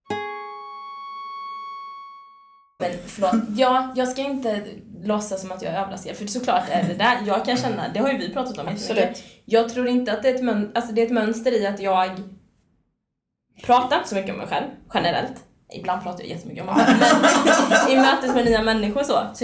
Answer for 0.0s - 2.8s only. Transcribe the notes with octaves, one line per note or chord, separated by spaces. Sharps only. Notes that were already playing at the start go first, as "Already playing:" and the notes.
G#4 C#6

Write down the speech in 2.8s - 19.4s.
men förlåt. Ja, jag ska inte låtsas som att jag är överraskad, för såklart är det där. Jag kan känna, det har ju vi pratat om. Absolut. Jag tror inte att det är ett, mön- alltså det är ett mönster i att jag pratar inte så mycket om mig själv, generellt. Ibland pratar jag jättemycket om mig själv, men i mötet med nya människor så, så